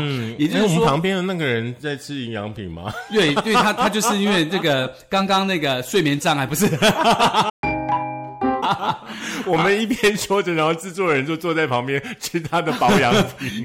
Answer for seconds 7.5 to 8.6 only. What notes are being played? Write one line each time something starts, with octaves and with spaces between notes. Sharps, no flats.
C3 D#4 G#5 D7
G#5 B5
C4 G4